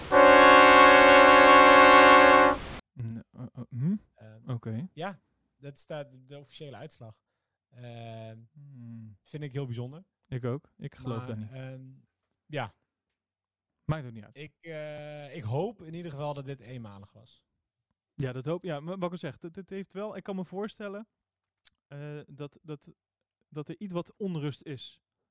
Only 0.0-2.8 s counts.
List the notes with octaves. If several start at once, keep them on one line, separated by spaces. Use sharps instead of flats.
C#4 D4 F#4 C5 C#5